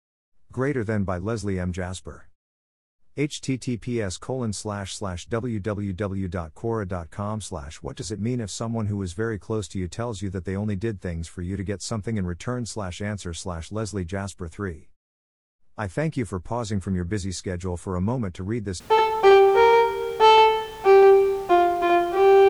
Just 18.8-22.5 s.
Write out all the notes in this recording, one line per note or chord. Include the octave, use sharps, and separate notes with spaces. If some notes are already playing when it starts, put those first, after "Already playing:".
A4
G4
A#4
A4
G4
F4
F4
G4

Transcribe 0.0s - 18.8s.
Greater than by Leslie M. Jasper. Https colon slash slash www.quora.com slash what does it mean if someone who is very close to you tells you that they only did things for you to get something in return slash answer slash Leslie Jasper 3. I thank you for pausing from your busy schedule for a moment to read this